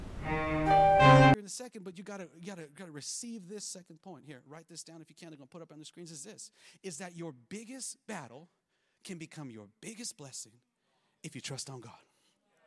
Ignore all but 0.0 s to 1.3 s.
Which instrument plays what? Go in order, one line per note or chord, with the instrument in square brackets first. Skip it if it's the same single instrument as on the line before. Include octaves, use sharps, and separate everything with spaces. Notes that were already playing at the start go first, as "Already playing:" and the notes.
[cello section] D#3
[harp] G4 D5 [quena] G5
[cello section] C#3 C4 [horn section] C5